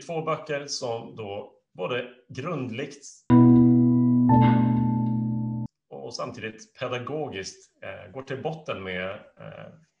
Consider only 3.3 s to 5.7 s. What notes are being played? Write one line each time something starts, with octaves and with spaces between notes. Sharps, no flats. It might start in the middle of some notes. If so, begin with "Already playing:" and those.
Already playing: B2 B3 E4 B5
B2 A3 D4 A5